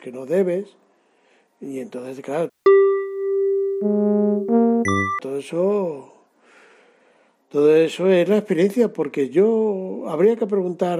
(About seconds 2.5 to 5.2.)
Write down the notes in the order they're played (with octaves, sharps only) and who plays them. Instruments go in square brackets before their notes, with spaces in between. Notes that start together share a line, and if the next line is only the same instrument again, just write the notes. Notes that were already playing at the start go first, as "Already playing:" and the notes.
[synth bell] G4
[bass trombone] G#3
A#3
[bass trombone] G2 [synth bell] D6 B6